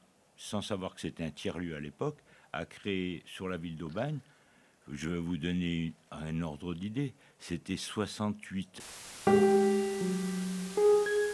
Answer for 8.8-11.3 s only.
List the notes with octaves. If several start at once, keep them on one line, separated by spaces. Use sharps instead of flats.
G#3 G4
F#3
G#4
G#6